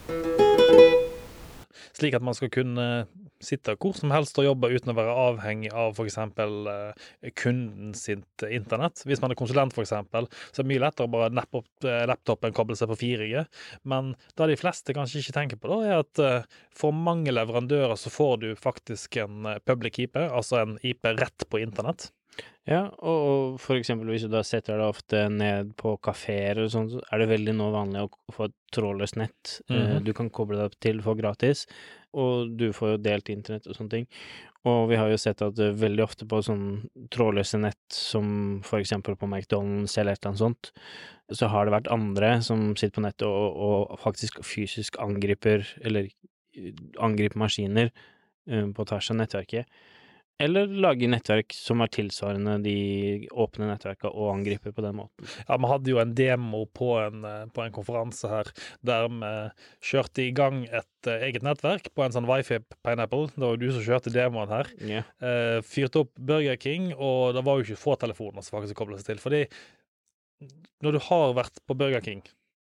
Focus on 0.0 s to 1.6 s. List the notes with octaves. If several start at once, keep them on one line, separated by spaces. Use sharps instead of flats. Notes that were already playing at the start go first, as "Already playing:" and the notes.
E3
E3
E3 G#4
E3 B4
E3 A4
B4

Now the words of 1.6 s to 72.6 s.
slik at man skal kunne sitte hvor som helst og jobbe uten å være avhengig av f.eks. Eh, kunden sitt internett. Hvis man er konsulent, f.eks., så er det mye lettere å bare nappe opp laptopen laptopen, koble seg på 4G. Men det de fleste kanskje ikke tenker på, da, er at eh, for mange leverandører så får du faktisk en eh, public IP, altså en IP rett på internett. Ja, og og for eksempel hvis du da setter deg ofte ned på kafeer og sånn, så er det veldig nå vanlig å få et trådløst nett eh, Mhm. du kan koble deg til for gratis, og du får jo delt internett og sånne ting. Og vi har jo sett at eh, veldig ofte på sånn trådløse nett som for eksempel på McDonald's eller et eller annet sånt, så har det vært andre som sitter på nettet og, og faktisk fysisk angriper, eller eh, angriper maskiner på tvers av nettverket. Eller lage nettverk som er tilsvarende de åpne nettverka og angriper på den måten. Ja, Vi hadde jo en demo på en, eh, på en konferanse her der vi kjørte i gang et eh, eget nettverk på en sånn Wifi Pineapple. Det var jo du som kjørte demoen her. Eh, fyrte opp Burger King, og det var jo ikke få telefoner som faktisk kobla seg til. Fordi når du har vært på Burger King,